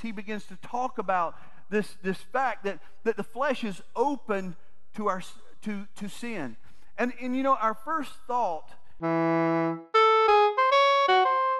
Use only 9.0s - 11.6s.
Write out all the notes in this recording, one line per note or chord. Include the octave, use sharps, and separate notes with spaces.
E3
A4
G#4
C5
C#5
F#4
C5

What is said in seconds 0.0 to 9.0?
He begins to talk about this, this fact that, that the flesh is open to, our, to, to sin. And, and you know, our first thought